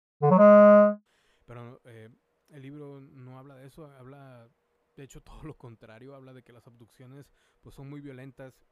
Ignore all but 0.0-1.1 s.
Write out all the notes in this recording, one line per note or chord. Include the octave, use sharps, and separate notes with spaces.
D3
F#3
G#3